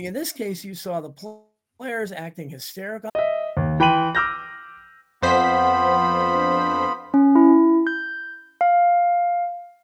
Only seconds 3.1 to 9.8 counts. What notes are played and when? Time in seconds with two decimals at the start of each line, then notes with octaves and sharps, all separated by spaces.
3.15 D#5 E5
3.57 D#2
3.80 E3 G5 B5 C6 D#7 F#7
4.15 D6 E6 F6 G6 A#6
5.22 F2 B3 F4 C5 F#5 B5 B6
6.31 D4
7.14 C#4
7.35 E4
7.87 G6
8.61 F5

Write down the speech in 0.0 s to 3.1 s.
In this case, you saw the players acting hysterical.